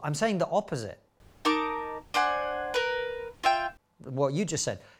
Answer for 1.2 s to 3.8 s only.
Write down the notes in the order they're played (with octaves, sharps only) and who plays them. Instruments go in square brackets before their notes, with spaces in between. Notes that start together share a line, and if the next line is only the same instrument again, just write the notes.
[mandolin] D#4 A#4 A5 D6
D4 C5 F#5 G#5
A#4 B4
F4 E5 G5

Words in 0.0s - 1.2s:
I'm saying the opposite.